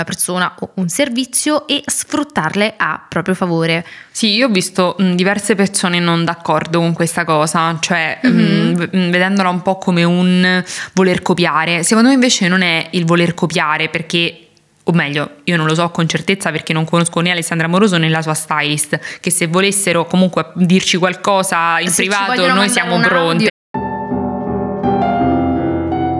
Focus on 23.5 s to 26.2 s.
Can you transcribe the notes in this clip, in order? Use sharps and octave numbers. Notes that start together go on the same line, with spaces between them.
E2 B2 G3 A5
E2 B2 G3
E2 B2 G3
E2 B2 G3 G5
F5
F2 C3 E3
F2 C3 E3
F2 C3 E3 F#5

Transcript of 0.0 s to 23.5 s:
persona o un servizio e sfruttarle a proprio favore. Sì, io ho visto diverse persone non d'accordo con questa cosa, cioè mm-hmm. mh, vedendola un po' come un voler copiare. Secondo me invece non è il voler copiare perché o meglio, io non lo so con certezza perché non conosco né Alessandra Moroso né la sua stylist, che se volessero comunque dirci qualcosa in se privato noi siamo pronte.